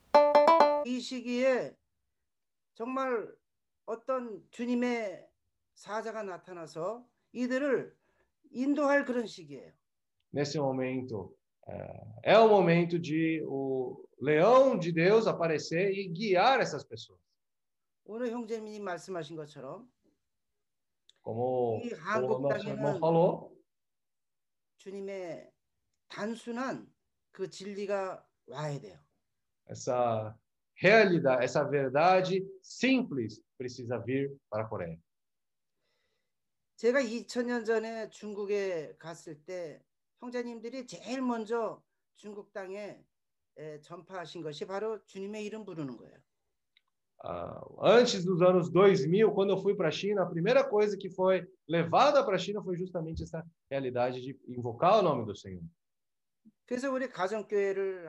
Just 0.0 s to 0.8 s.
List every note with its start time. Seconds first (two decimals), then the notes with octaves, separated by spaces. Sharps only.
0.14 D4
0.35 D4
0.47 E4
0.60 D4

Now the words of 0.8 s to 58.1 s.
이 시기에 정말 어떤 주님의 사자가 나타나서 이들을 인도할 그런 시기예요. Nesse momento, é, é o momento de o leão de Deus aparecer e guiar essas pessoas. 오늘 형제님이 말씀하신 것처럼 Como, 이 한국 땅에는 주님의 단순한 그 진리가 와야 돼요. essa realidade, essa verdade simples precisa vir para a Coreia. 제가 2000년 전에 중국에 갔을 때 형제님들이 제일 먼저 중국 땅에 에, 전파하신 것이 바로 주님의 이름 부르는 거예요. Ah, antes dos anos 2000, quando eu fui para a China, a primeira coisa que foi levada para a China foi justamente essa realidade de invocar o nome do Senhor. 그래서 우리 가정교회를